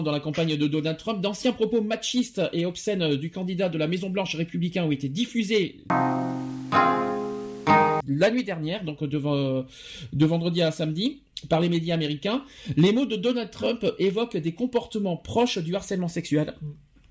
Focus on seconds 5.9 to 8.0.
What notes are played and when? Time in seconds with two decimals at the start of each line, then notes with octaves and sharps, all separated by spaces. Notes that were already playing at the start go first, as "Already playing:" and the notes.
Already playing: C3 F3 C4 D#4 F#4
6.72 G#3 C4 F4 G#4
7.67 D#3 G#3 D#4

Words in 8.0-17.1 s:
la nuit dernière, donc de, de vendredi à samedi, par les médias américains. Les mots de Donald Trump évoquent des comportements proches du harcèlement sexuel.